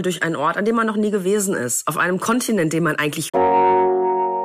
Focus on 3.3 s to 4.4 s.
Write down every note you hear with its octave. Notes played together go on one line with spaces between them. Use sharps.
F#3 A#3 C#4 A#4